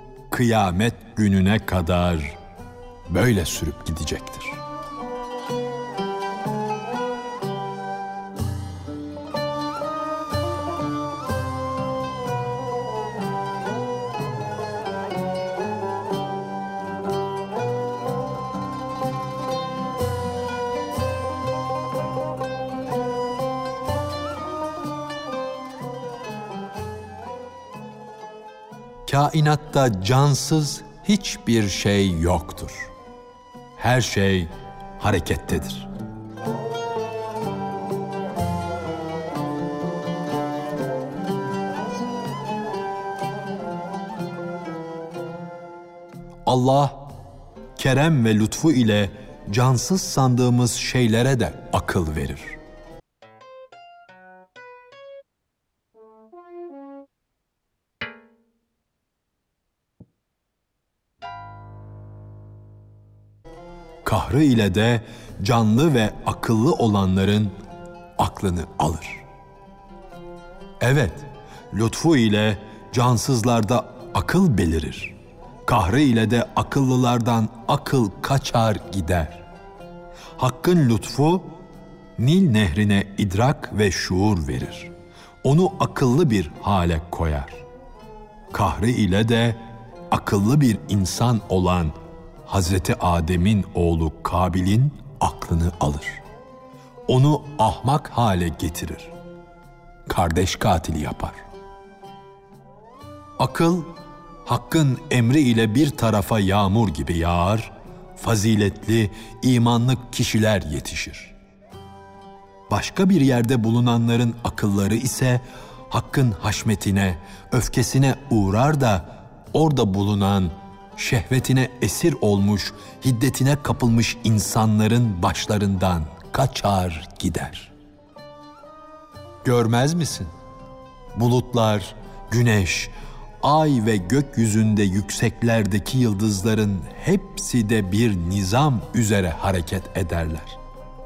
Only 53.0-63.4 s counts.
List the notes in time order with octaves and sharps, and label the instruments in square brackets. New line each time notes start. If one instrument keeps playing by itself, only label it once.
[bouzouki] A2
C5
F5
F#3
B4
C#5
[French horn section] A3
F4
C#4
[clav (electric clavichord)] A3 A#3 G#4 A#4 B4 D5
[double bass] G#1 [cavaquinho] F5 G5 B5